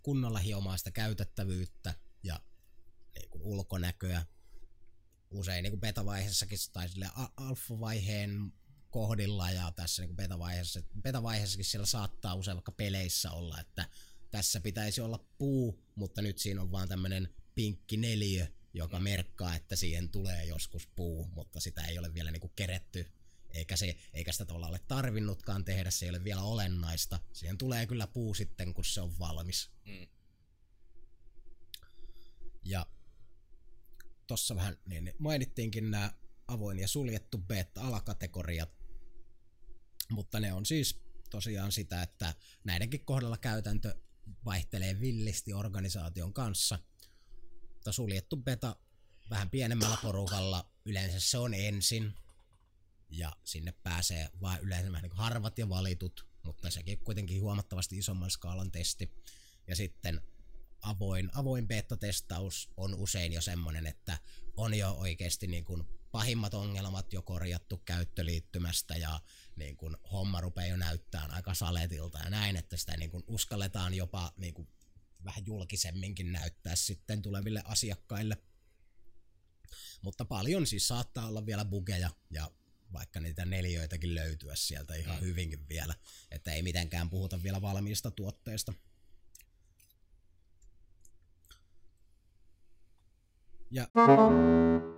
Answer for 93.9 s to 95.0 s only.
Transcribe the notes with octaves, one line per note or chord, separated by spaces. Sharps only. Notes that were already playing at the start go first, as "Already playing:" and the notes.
A#3
C#3
A3
E2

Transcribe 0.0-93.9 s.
kunnolla hiomaan sitä käytettävyyttä ja niin kuin ulkonäköä. Usein niin kuin beta-vaiheessakin tai sille alfa-vaiheen kohdilla ja tässä niin beta-vaiheessa, beta-vaiheessakin siellä saattaa usein vaikka peleissä olla, että tässä pitäisi olla puu, mutta nyt siinä on vaan tämmöinen pinkki neliö, joka merkkaa, että siihen tulee joskus puu, mutta sitä ei ole vielä niinku keretty, eikä, se, eikä sitä tavallaan ole tarvinnutkaan tehdä, se ei ole vielä olennaista. Siihen tulee kyllä puu sitten, kun se on valmis. Mm. Ja tossa vähän niin mainittiinkin nämä avoin ja suljettu beta-alakategoriat, mutta ne on siis tosiaan sitä, että näidenkin kohdalla käytäntö vaihtelee villisti organisaation kanssa. Mutta suljettu beta vähän pienemmällä porukalla yleensä se on ensin, ja sinne pääsee vain yleensä vähän niin harvat ja valitut, mutta sekin kuitenkin huomattavasti isomman skaalan testi. Ja sitten avoin, avoin beta-testaus on usein jo semmoinen, että on jo oikeasti niin kuin pahimmat ongelmat jo korjattu käyttöliittymästä ja niin kuin homma rupeaa jo näyttämään aika saletilta ja näin, että sitä niin kuin uskalletaan jopa niin kuin vähän julkisemminkin näyttää sitten tuleville asiakkaille. Mutta paljon siis saattaa olla vielä bugeja ja vaikka niitä neljöitäkin löytyä sieltä ihan mm. hyvinkin vielä, että ei mitenkään puhuta vielä valmiista tuotteista. Ja